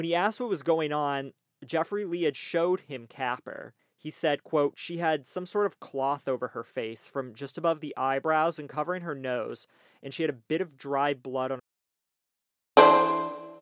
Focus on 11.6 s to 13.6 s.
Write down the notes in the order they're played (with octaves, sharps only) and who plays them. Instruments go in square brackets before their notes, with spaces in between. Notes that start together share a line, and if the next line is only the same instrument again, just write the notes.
[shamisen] E3 D4 C5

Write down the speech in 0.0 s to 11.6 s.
he asked what was going on, Jeffrey Leigh had showed him Capper. He said, quote, she had some sort of cloth over her face from just above the eyebrows and covering her nose, and she had a bit of dry blood on